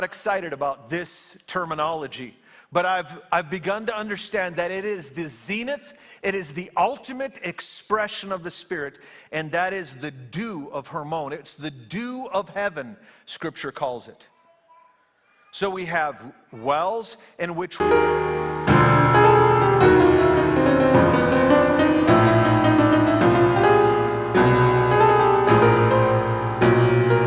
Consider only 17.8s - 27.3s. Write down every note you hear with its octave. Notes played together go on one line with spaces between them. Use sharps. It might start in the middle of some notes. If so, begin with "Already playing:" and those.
Already playing: D#2 D#3 F#3 G4 G#4
A#4
E1 D2 D3 F3
G#4
A4
G4
F1 D#2 D#3 F#3 F#4
F4
E4
D#4
C4
C#4
C4
F#1 E2 C#3 F3
B3
C4
D4
D#4
A#1 A2 F3 E4
E4
D#4
D#4
D4
D#4
E4
C2 A#2 F3 F4
F4
G4
G#4
C2 B2 F#3
G#4
A4
G#4
G4
A#1 A2 F3 G#4
A#4
C5
B1 A#2 F#3
A#4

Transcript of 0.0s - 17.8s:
excited about this terminology. But I've, I've begun to understand that it is the zenith, it is the ultimate expression of the Spirit, and that is the dew of Hermon. It's the dew of heaven, Scripture calls it. So we have wells in which